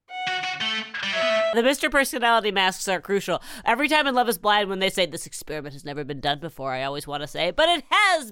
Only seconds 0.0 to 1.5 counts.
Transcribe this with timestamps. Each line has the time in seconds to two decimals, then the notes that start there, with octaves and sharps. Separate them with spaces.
0.10 F#5
0.28 F#4
0.44 F#4
0.62 A3
1.03 G3
1.12 F#3 E5
1.22 B3
1.30 A3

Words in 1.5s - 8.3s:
the Mr. Personality masks are crucial. Every time in Love is Blind, when they say this experiment has never been done before, I always want to say, but it has